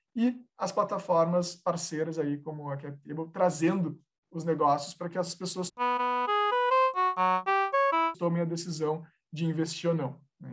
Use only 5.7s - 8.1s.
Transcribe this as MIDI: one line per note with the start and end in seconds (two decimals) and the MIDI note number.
5.79 5.94 59
5.99 6.25 59
6.27 6.50 68
6.52 6.67 71
6.71 6.87 72
6.96 7.09 66
7.17 7.37 54
7.47 7.66 67
7.73 7.88 73
7.92 8.08 64